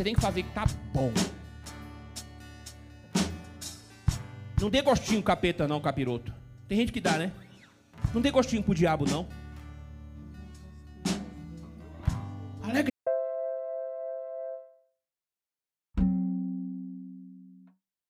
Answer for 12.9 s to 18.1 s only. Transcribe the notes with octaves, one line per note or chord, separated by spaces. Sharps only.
C5 E5
F#3 C4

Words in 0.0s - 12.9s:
tem que fazer que tá bom. Não dê gostinho capeta não, capiroto. Tem gente que dá, né? Não dê gostinho pro diabo não. Alega